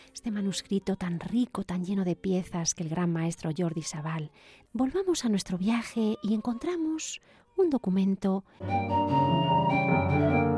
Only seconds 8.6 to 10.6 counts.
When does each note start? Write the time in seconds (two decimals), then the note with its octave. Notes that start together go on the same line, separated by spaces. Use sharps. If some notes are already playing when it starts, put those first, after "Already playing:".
Already playing: G2 F#3
8.69 A#3 G5
8.88 D4 A#5
9.08 C#3 A#5
9.28 E3
9.48 G3
9.68 C#4 G5
9.88 F#2
10.09 D3 G5
10.18 E5
10.28 A#3 G5